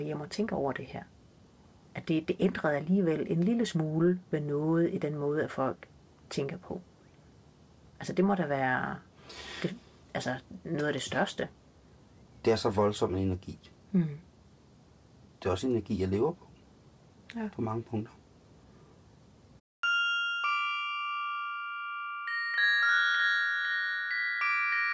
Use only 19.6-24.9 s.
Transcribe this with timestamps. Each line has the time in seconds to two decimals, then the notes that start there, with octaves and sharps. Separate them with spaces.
19.83 F6 F7
20.44 D6 D7
22.27 A#6
22.54 A#6
22.58 G#6
22.83 F6
22.89 F#6
23.15 A#6
23.20 G#6
23.65 A#6
24.11 B6
24.41 D6 D7
24.72 A#6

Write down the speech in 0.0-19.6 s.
hjem og tænker over det her. At det, det ændrede alligevel en lille smule ved noget i den måde, at folk tænker på. Altså det må da være det, altså, noget af det største. Det er så voldsom en energi. Mm. Det er også en energi, jeg lever på. Ja. På mange punkter.